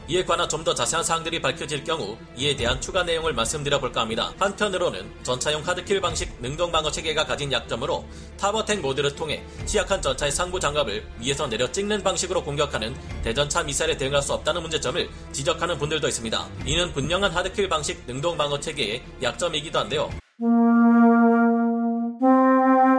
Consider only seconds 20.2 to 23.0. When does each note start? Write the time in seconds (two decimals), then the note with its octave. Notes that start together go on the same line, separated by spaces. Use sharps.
20.40 A#3
22.20 C4